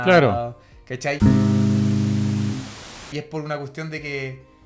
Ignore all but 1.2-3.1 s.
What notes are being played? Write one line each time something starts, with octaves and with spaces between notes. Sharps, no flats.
G#2 C3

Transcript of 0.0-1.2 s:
Claro. ¿Cachai?